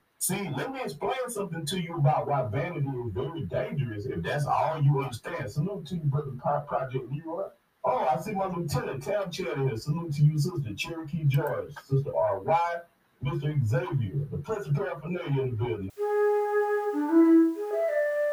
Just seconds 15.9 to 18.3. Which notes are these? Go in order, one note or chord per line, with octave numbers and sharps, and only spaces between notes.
G#4
D4
E4
E4
G#4
E5
D5